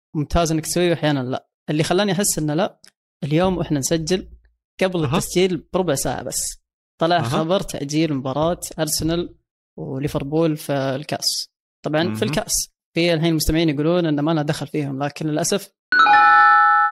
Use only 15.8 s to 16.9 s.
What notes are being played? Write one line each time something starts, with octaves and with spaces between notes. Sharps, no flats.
F#6
E6
G#5
A6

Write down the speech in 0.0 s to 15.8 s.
ممتاز إنك تسويه واحيانا لا اللي خلاني أحس إنه لا اليوم وإحنا نسجل قبل أها. التسجيل بربع ساعة بس طلع أها. خبر تأجيل مباراة أرسنال وليفربول في الكأس طبعا مهم. في الكأس في الحين المستمعين يقولون إن ما لنا دخل فيهم لكن للأسف